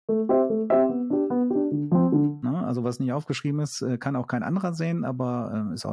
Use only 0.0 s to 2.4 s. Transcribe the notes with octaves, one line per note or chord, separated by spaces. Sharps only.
A3
C4 G4 C5 E5
A3
C4 G4 C5 E5
B3
D4 G4
B3
D4 G4
D3
F3 C4
D3